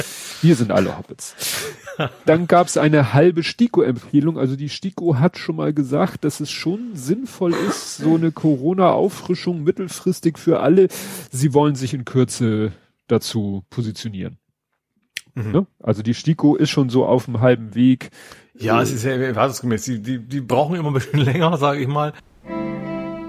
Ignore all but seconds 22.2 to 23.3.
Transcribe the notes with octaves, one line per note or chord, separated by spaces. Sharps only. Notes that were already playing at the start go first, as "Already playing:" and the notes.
D2 D3 G3 C4 E4
E4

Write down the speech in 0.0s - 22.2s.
Wir sind alle Hobbits. Dann gab es eine halbe Stiko-Empfehlung. Also die Stiko hat schon mal gesagt, dass es schon sinnvoll ist, so eine Corona-Auffrischung mittelfristig für alle. Sie wollen sich in Kürze dazu positionieren. Mhm. Ne? Also die Stiko ist schon so auf dem halben Weg. Ja, es ist ja erwartungsgemäß. Die, die, die brauchen immer ein bisschen länger, sage ich mal.